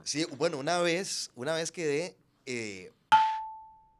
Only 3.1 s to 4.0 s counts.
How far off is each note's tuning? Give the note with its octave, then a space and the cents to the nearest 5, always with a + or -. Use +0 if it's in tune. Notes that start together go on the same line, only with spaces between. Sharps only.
A5 -5